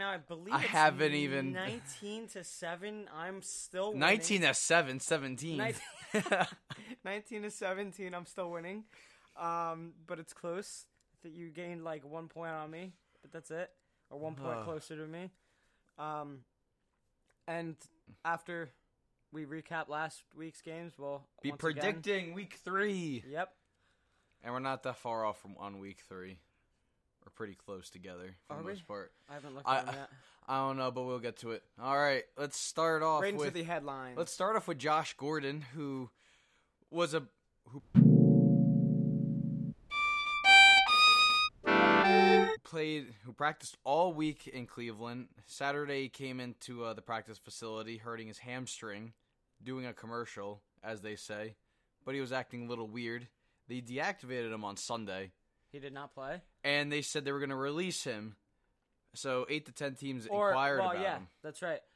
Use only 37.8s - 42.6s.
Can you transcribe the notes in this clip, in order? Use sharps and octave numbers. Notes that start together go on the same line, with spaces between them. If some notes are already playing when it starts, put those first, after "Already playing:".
C3 D#3 F#3 A3 A#3 C4
D6
G5
D#6
E2 B2 E3 G3 A3 D4 F5
G3 F#4 A4 G5 A5 A#6